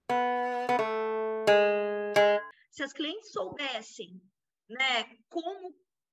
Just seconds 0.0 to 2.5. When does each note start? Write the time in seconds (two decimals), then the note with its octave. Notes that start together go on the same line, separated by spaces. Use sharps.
0.09 B3
0.69 B3
0.79 A3
1.47 G#3
2.16 G#3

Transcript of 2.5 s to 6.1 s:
se as clientes soubessem né, como